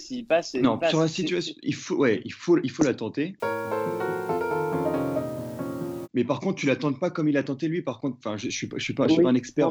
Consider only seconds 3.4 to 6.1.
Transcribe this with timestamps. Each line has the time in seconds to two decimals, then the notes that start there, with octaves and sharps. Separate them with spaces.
3.42 A2 A#4 C#5
3.64 A2
3.71 A4 C5
3.86 F3
4.00 F#4 A#4
4.08 F3
4.29 F2 F4 A4
4.41 A#4
4.51 D#3 F4 A4
4.72 F2 C#4 F4
4.85 D#4
4.94 C3 C#4
5.15 A#2 D#4
5.37 A#2
5.59 F3 C#4
5.81 F3